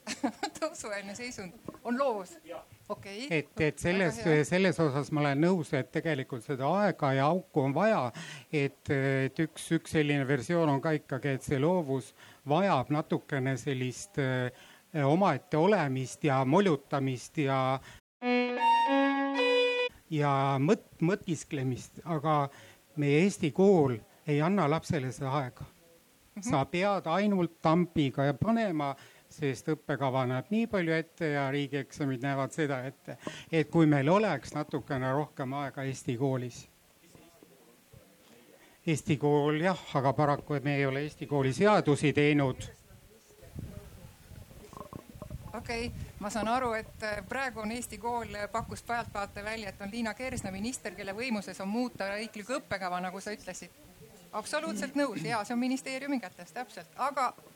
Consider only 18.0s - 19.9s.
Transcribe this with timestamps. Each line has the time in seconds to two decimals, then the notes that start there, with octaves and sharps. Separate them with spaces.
18.23 B3
18.59 A#5
18.88 C#4
19.34 B4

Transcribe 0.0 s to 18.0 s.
tõusueelne seisund on loovus? okei okay.. et, et selles, selles osas ma olen nõus, et tegelikult seda aega ja auku on vaja. et, et üks, üks selline versioon on ka ikkagi, et see loovus vajab natukene sellist eh, omaette olemist ja molutamist ja,